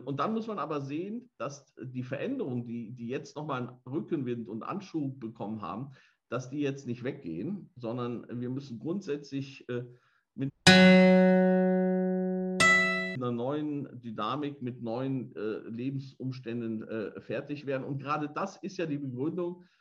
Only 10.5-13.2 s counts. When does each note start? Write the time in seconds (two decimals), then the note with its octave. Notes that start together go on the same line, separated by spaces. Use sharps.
10.67 F#3
12.60 E5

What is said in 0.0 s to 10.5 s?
und dann muss man aber sehen, dass die Veränderungen, die, die jetzt nochmal einen Rückenwind und Anschub bekommen haben, dass die jetzt nicht weggehen, sondern wir müssen grundsätzlich äh, mit